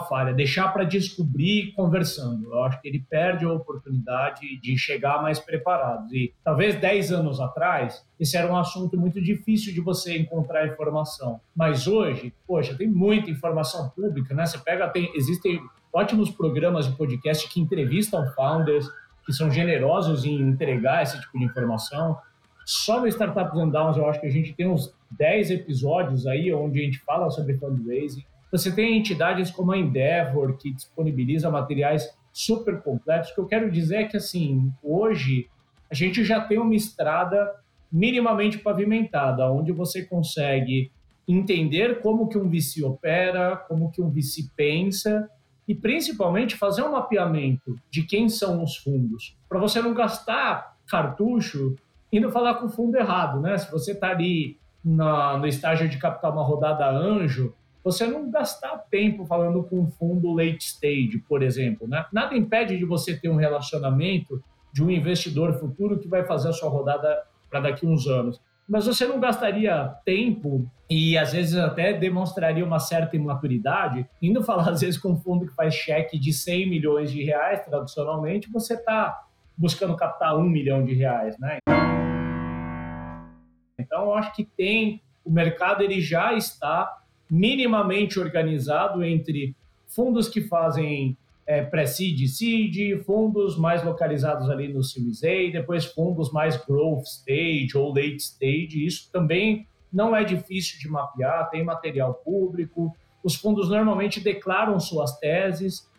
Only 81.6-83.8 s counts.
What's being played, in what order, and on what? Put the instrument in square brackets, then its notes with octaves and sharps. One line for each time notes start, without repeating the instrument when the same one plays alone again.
[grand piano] G1 E3 C#6 [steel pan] D4 D#4 F5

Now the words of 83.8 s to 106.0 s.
Então, eu acho que tem o mercado ele já está minimamente organizado entre fundos que fazem é, pré-seed, seed, fundos mais localizados ali no Series A, depois fundos mais growth stage ou late stage. Isso também não é difícil de mapear, tem material público. Os fundos normalmente declaram suas teses.